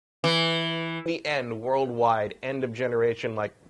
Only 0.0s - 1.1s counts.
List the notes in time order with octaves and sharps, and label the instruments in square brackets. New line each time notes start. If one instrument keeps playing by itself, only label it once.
[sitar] E3